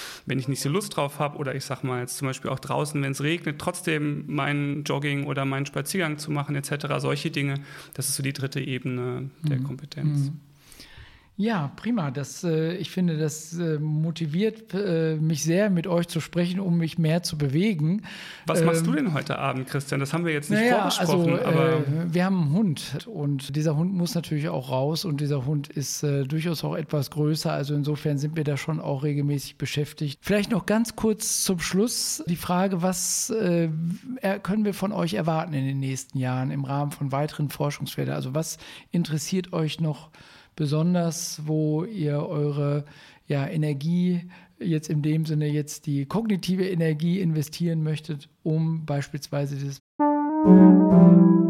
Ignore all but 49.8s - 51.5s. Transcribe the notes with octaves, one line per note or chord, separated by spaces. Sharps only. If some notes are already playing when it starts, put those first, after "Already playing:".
D4
D#4
F#3 G#3
D#4
D4
D#4
F3 G3 E4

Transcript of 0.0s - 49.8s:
wenn ich nicht so Lust drauf habe oder ich sage mal jetzt zum Beispiel auch draußen, wenn es regnet, trotzdem meinen Jogging oder meinen Spaziergang zu machen etc., solche Dinge, das ist so die dritte Ebene der mhm. Kompetenz. Mhm. Ja, prima. Das, äh, ich finde, das äh, motiviert äh, mich sehr, mit euch zu sprechen, um mich mehr zu bewegen. Was machst du ähm, denn heute Abend, Christian? Das haben wir jetzt nicht naja, vorgesprochen. Also, aber äh, wir haben einen Hund und dieser Hund muss natürlich auch raus und dieser Hund ist äh, durchaus auch etwas größer. Also insofern sind wir da schon auch regelmäßig beschäftigt. Vielleicht noch ganz kurz zum Schluss die Frage, was äh, können wir von euch erwarten in den nächsten Jahren im Rahmen von weiteren Forschungsfeldern? Also was interessiert euch noch? Besonders, wo ihr eure ja, Energie jetzt in dem Sinne jetzt die kognitive Energie investieren möchtet, um beispielsweise dieses